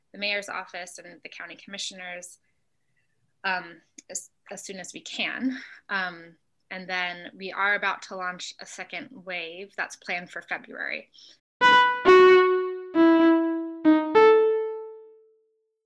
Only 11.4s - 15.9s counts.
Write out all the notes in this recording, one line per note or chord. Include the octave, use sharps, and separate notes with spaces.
B4
F#4
E4
D#4
A4